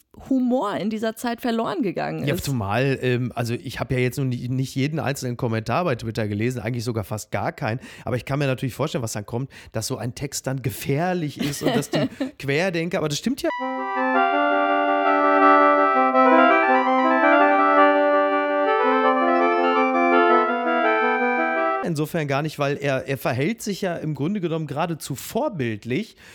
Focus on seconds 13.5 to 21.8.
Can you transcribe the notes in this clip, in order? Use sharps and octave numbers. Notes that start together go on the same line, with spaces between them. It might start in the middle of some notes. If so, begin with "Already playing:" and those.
Already playing: B5
C4
G4
C4 A5
G4 F5
D4
G4
D4
G4
D4 E5
G4
D4 E5
G4
G4
C4
C4 E5
B4
E4
F5
G4 G5
A5
C4
B5
C4 C6
B5
E4
A5
D4 G5
F5
G4 A5
G5
D4 E5
G4 D5
D4
G4
D4
G4
A4
B4
C4
C5
C4 D5
D5
F4
E5
E6
A4 D6
E6
C4
F6
C4 D6
F4 D6
A4 F5
B3 E5
B3 F5
E4 F5
A4 G5
B3
B3
E4
G4 E5